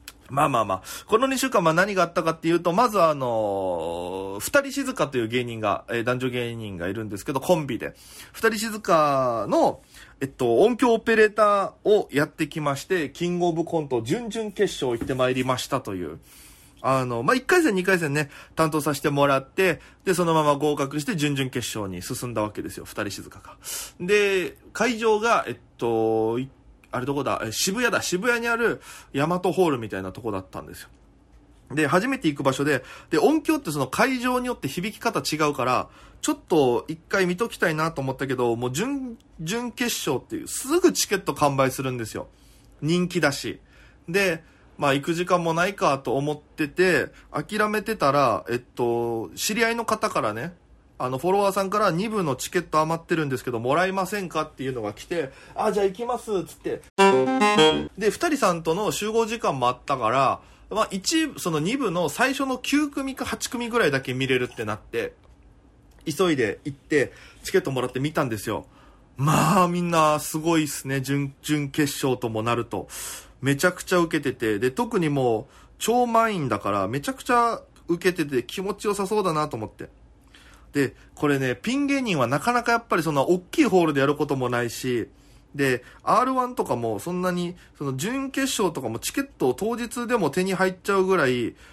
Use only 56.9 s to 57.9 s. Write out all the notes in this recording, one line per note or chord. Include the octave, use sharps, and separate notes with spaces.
G3
C3
C4
G#3
D#3
D2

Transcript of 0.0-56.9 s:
まあまあまあ。この2週間、まあ何があったかっていうと、まずあのー、二人静かという芸人が、えー、男女芸人がいるんですけど、コンビで。二人静かの、えっと、音響オペレーターをやってきまして、キングオブコント準々決勝行ってまいりましたという。あの、まあ、1回戦、2回戦ね、担当させてもらって、で、そのまま合格して準々決勝に進んだわけですよ。二人静かが。で、会場が、えっと、あれどこだ？渋谷だ。渋谷にあるヤマトホールみたいなとこだったんですよ。で、初めて行く場所で、で、音響ってその会場によって響き方違うから、ちょっと一回見ときたいなと思ったけど、もう準、準決勝っていう、すぐチケット完売するんですよ。人気だし。で、まあ行く時間もないかと思ってて、諦めてたら、えっと、知り合いの方からね、あの、フォロワーさんから2部のチケット余ってるんですけど、もらえませんかっていうのが来て、あ、じゃあ行きます、つって。